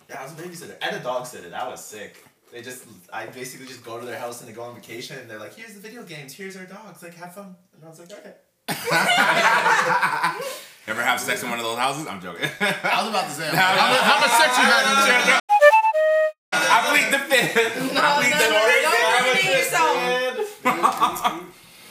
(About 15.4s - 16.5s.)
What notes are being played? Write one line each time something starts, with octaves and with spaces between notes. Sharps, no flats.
G#5
D5
A5
A5
D#5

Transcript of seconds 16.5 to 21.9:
I plead the fifth. No, I plead no, the no, fifth. don't incriminate yourself.